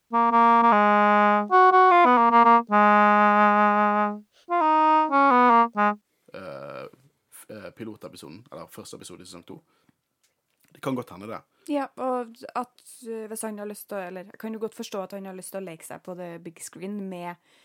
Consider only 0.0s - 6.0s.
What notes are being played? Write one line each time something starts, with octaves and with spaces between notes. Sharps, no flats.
A#3
A#3
A#3
G#3
F#4
F#4
F4
B3
A#3
A#3
A#3
G#3
F4
D#4
C#4
B3
A#3
G#3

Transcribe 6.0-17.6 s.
Uh, eh, pilotepisoden, eller første episode i sesong to. Det kan godt hende, det. Ja, og at hvis han har lyst til å Eller jeg kan jo godt forstå at han har lyst til å leke seg på the big screen med